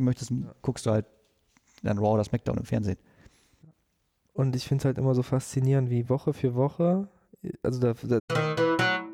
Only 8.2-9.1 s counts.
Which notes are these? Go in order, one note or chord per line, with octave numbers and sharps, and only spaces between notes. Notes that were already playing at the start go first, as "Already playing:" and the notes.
E3
D#3
E3
F#3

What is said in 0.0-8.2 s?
möchtest, ja. guckst du halt dann Raw oder SmackDown im Fernsehen. Und ich finde es halt immer so faszinierend, wie Woche für Woche, also da, da,